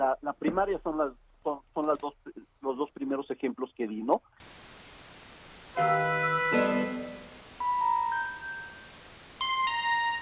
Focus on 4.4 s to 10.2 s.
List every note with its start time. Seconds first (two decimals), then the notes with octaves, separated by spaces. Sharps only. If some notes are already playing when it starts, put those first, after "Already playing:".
5.77 D#3 G4 B4 F5 E6
6.53 F3 G3 B3 A4 D#5
7.60 B5
7.81 A#5
8.12 G6
9.41 C6
9.67 A#5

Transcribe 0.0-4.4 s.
la, primaria son las son, las dos los dos primeros ejemplos que di, ¿no?